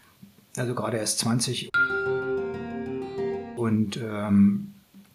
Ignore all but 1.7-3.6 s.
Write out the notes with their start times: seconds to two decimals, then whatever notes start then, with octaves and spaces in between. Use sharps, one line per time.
1.74 C3 F6
1.90 G4
2.06 C3
2.22 C3
2.37 A#3
2.54 A#3
2.70 C3
2.86 C3
3.02 G4
3.18 A#3
3.33 A#3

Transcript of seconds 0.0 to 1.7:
also gerade erst 20.